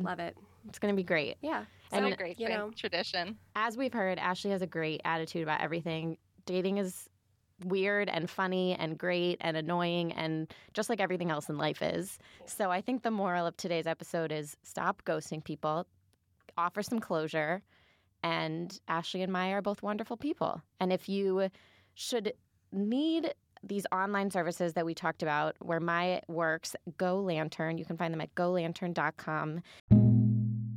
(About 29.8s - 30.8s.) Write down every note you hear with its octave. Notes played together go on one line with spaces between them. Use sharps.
A#2 G#3 B3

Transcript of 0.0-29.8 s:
Love it. It's gonna be great. Yeah. So And, great you know- tradition. As we've heard, Ashley has a great attitude about everything. Dating is weird and funny and great and annoying and just like everything else in life is. So I think the moral of today's episode is stop ghosting people, offer some closure, and Ashley and Maya are both wonderful people. And if you should need these online services that we talked about where my works, Go Lantern. You can find them at golantern.com.